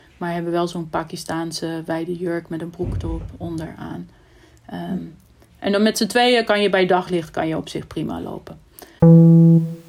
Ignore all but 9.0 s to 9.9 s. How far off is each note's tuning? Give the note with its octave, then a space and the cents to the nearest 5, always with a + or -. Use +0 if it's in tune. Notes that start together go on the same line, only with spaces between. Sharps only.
E3 +10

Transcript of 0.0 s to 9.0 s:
Maar hebben wel zo'n Pakistaanse wijde jurk met een broek erop onderaan. Um, en dan met z'n tweeën kan je bij daglicht kan je op zich prima lopen.